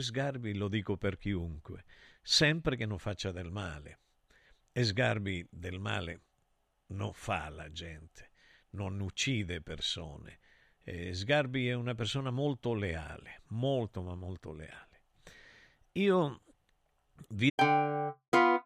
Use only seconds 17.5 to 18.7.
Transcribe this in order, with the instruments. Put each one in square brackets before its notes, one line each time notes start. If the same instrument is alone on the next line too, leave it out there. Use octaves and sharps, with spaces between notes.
[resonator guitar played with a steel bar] D3 G5
B3 F4 B4